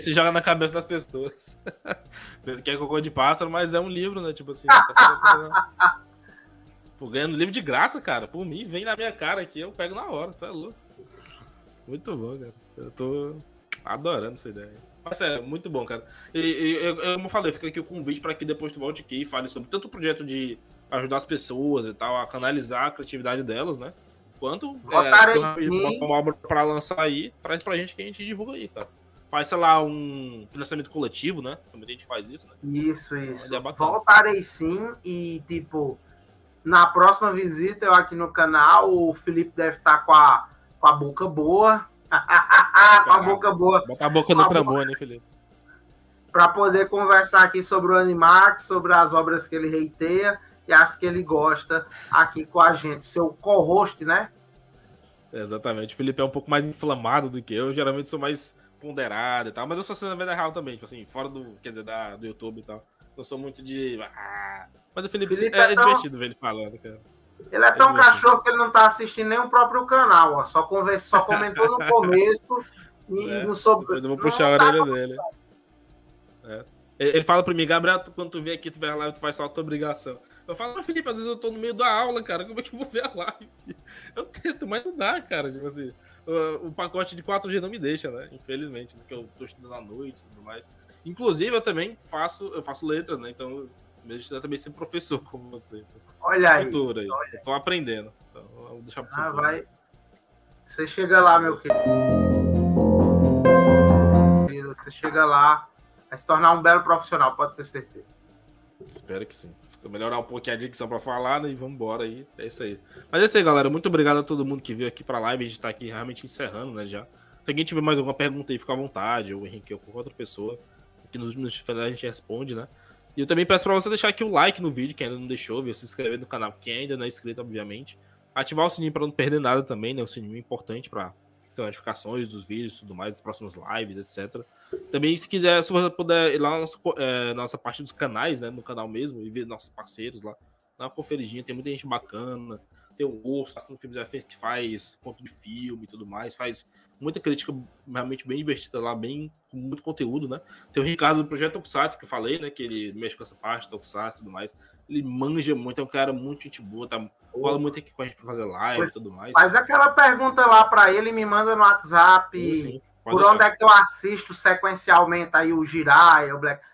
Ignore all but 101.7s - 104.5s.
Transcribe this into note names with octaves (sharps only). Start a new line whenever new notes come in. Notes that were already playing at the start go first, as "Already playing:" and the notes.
Already playing: D#5
C3
F1
F2
F3
F1
F2
C3
F3 C5
F2
F2
F3